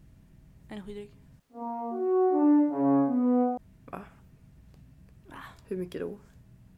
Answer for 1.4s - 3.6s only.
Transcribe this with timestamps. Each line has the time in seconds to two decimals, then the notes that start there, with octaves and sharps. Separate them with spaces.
1.52 A#3
1.92 F#4
2.31 D4
2.70 C#3
3.08 B3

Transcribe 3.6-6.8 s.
Va? Va? Hur mycket då?